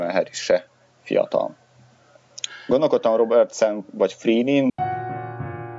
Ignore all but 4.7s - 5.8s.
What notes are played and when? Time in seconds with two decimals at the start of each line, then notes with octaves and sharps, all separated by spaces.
4.78 A#2 F#4 F#5
5.09 A#2
5.40 A#2